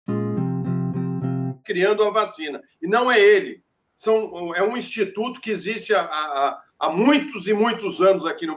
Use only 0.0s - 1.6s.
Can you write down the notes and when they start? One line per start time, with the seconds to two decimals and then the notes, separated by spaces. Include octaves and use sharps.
0.08 A#2 G#3 C#4 F4 G#4
0.36 C3 F3 C4
0.64 C3 F3 C4
0.94 C3 F3 C4
1.22 C3 F3 C4